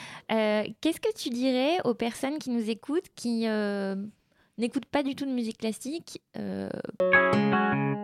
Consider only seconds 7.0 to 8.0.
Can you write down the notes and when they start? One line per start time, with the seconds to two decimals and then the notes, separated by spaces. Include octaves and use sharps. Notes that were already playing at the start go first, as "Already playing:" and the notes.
Already playing: F#3
7.13 C#4 E4 G#4 C#5
7.33 C#3 G#3
7.52 F#3 C#4 F#4
7.72 C#3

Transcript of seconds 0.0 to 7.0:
Qu'est-ce que tu dirais aux personnes qui nous écoutent, qui euh, n'écoutent pas du tout de musique classique euh,